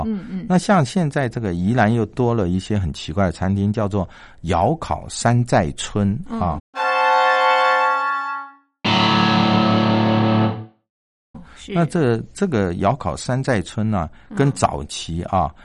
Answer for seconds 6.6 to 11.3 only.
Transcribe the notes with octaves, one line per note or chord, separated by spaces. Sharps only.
C#4 C5 D#5 F#5 A5
A2 F#3